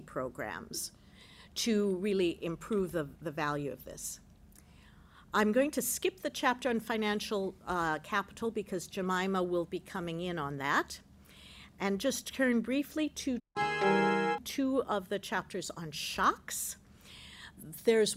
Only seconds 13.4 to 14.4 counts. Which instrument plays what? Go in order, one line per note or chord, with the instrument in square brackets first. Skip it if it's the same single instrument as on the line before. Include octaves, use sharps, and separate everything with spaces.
[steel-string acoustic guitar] D#2 G#4 [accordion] G#5 C6 E6
[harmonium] E3 A#4 [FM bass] G3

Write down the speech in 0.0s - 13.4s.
programs to really improve the, the value of this. I'm going to skip the chapter on financial uh, capital because Jemima will be coming in on that and just turn briefly to